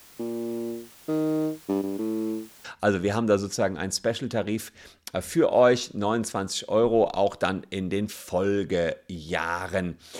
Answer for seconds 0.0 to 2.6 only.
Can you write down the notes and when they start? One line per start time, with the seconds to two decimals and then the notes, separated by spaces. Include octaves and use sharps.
0.19 A#2
1.08 D#3
1.69 G2
1.83 G2
1.98 A2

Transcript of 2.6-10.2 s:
Also wir haben da sozusagen einen Special-Tarif äh, für euch, 29 Euro, auch dann in den Folgejahren.